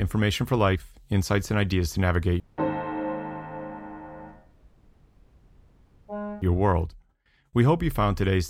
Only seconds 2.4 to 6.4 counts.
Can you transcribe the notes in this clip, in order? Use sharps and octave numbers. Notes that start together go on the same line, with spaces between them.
D#2 G#2 C#4 A4 C5
G#3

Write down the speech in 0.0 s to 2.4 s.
Information for Life Insights and Ideas to Navigate